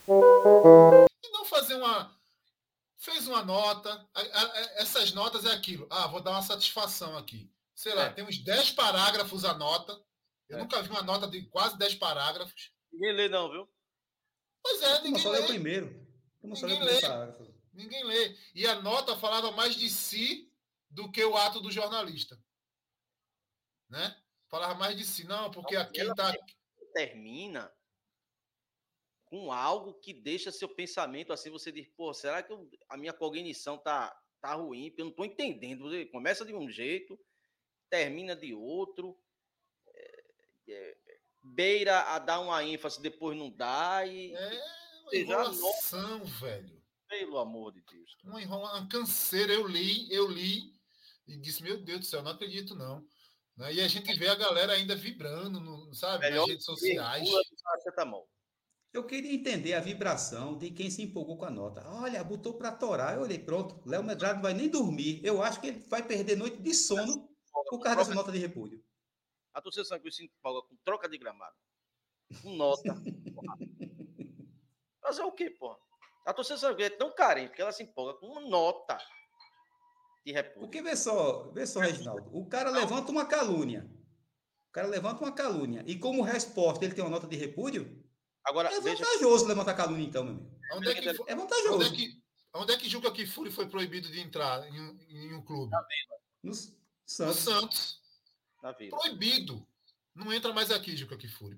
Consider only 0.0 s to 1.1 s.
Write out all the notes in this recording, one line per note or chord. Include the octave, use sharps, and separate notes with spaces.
G3
B4
G#3
E3
C5